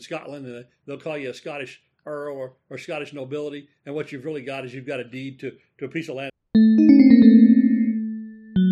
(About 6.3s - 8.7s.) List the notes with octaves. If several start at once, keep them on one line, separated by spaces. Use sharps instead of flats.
A3
D#4
C#4
C4
A#3
A3
F#3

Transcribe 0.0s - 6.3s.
Scotland and they'll call you a Scottish earl or, or Scottish nobility, and what you've really got is you've got a deed to, to a piece of land